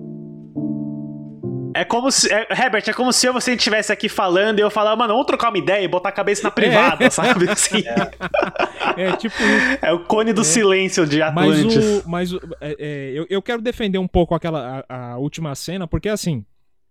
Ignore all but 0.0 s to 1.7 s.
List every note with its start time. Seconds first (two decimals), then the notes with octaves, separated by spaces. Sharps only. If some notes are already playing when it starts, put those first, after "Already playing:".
Already playing: D#3 A3 D4 F4
0.55 D3 A3 D#4
1.43 C3 G3 C4 F4